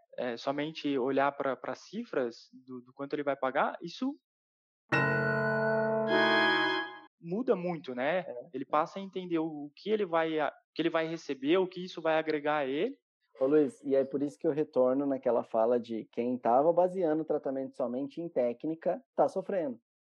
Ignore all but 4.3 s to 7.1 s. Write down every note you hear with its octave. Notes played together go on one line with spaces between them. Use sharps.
F#1 A3 F#6 A#6 E7
D#4 E4 F#4 G#5 C6